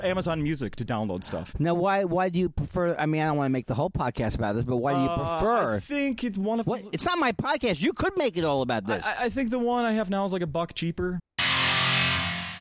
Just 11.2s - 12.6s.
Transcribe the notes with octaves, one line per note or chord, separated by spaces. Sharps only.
F2 C3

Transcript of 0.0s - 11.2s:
Amazon Music to download stuff." now, why why do you prefer? I mean, I don't want to make the whole podcast about this, but why do you Uh, prefer? I think it's one of. what? It's not my podcast. You could make it all about this. I, I think the one I have now is like a buck cheaper,